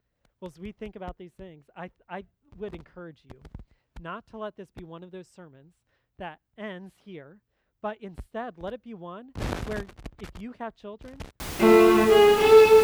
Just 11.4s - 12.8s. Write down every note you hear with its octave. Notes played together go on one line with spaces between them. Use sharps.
A3 F4
G#4
A4